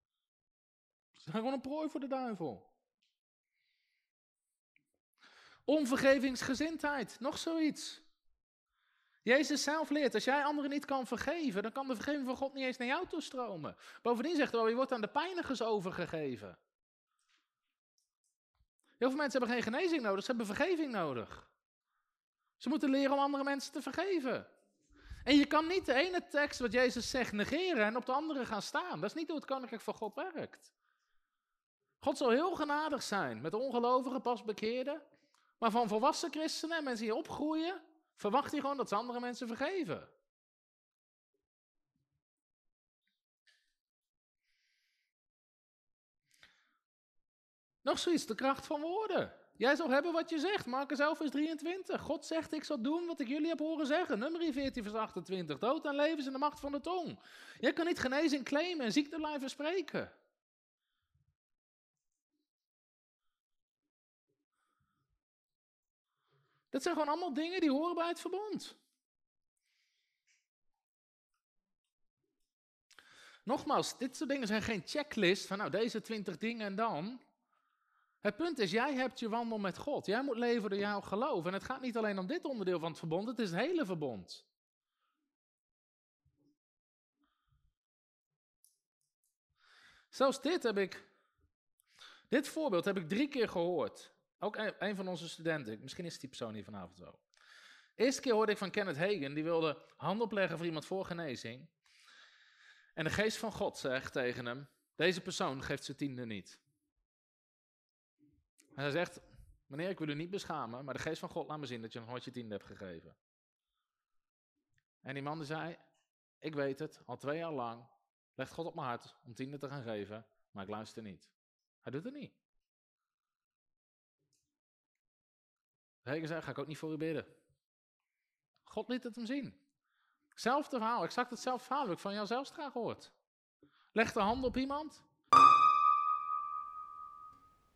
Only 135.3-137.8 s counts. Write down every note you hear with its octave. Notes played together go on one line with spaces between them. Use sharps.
D6 D#6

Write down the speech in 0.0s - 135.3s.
zijn gewoon een prooi voor de duivel. Onvergevingsgezindheid, nog zoiets. Jezus zelf leert, als jij anderen niet kan vergeven, dan kan de vergeving van God niet eens naar jou toestromen. Bovendien zegt hij je wordt aan de pijnigers overgegeven. Heel veel mensen hebben geen genezing nodig, ze hebben vergeving nodig. Ze moeten leren om andere mensen te vergeven. En je kan niet de ene tekst wat Jezus zegt negeren en op de andere gaan staan. Dat is niet hoe het koninkrijk van God werkt. God zal heel genadig zijn met ongelovigen, pas bekeerden. Maar van volwassen christenen en mensen die opgroeien, verwacht hij gewoon dat ze andere mensen vergeven. Nog zoiets, de kracht van woorden. Jij zal hebben wat je zegt. Marcus 11 vers 23. God zegt, ik zal doen wat ik jullie heb horen zeggen. Nummer 14 vers 28. Dood en leven is in de macht van de tong. Jij kan niet genezing claimen en ziekte blijven spreken. Dat zijn gewoon allemaal dingen die horen bij het verbond. Nogmaals, dit soort dingen zijn geen checklist van nou deze 20 dingen en dan. Het punt is, jij hebt je wandel met God. Jij moet leven door jouw geloof. En het gaat niet alleen om dit onderdeel van het verbond, het is het hele verbond. Zelfs dit heb ik, dit voorbeeld heb ik drie keer gehoord. Ook een, van onze studenten, misschien is die persoon hier vanavond. De eerste keer hoorde ik van Kenneth Hagen, die wilde hand opleggen voor iemand voor genezing. En de geest van God zegt tegen hem, deze persoon geeft zijn tiende niet. En hij zegt, meneer, ik wil u niet beschamen, maar de geest van God laat me zien dat je nog nooit je tiende hebt gegeven. En die man zei, ik weet het, al twee jaar lang, legt God op mijn hart om tiende te gaan geven, maar ik luister niet. Hij doet het niet. Regen zei, ga ik ook niet voor u bidden. God liet het hem zien. Hetzelfde verhaal, exact hetzelfde verhaal heb ik van graag gehoord. Leg de hand op iemand.